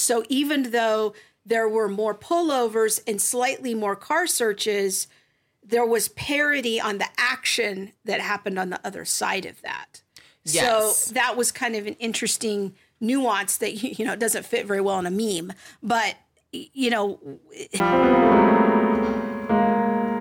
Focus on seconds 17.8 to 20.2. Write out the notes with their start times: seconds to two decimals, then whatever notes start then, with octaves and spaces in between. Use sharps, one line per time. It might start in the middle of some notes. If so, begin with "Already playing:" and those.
Already playing: F3 G3
17.92 C4
18.03 B3
18.13 A#3
18.23 A3
18.32 F#3 G#3
19.49 G#3 A#3